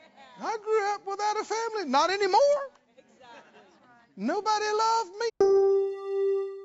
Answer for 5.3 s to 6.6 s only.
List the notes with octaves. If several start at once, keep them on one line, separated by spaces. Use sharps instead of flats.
G4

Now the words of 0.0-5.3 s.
I grew up without a family. Not anymore. Nobody loved me.